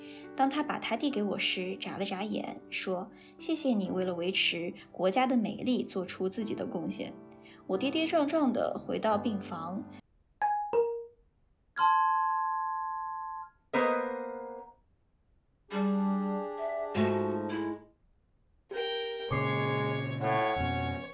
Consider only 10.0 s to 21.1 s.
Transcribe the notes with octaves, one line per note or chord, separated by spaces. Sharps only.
G#5
A#4
A5 C6 F6 G#6
A#3 B3 B4 C5 D#5
G3 D4 G4 G#4
E5
G#2 F3 A3 D#4 F#4
G#3 E4
G4 A#4 G5
A#2 C#3 G#3 C#5 C#6 D6 C7
A2 C#5 F#5
F2 B2 C#4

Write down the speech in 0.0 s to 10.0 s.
当他把它递给我时，眨了眨眼，说：“谢谢你为了维持国家的美丽做出自己的贡献。”我跌跌撞撞地回到病房，